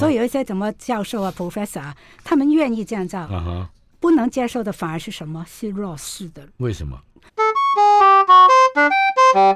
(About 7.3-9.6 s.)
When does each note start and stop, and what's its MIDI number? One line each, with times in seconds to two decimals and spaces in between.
7.39 7.50 69
7.55 7.73 85
7.77 8.00 68
8.00 8.21 67
8.28 8.46 66
8.49 8.66 72
8.76 8.87 62
8.91 9.09 79
9.17 9.31 72
9.34 9.51 55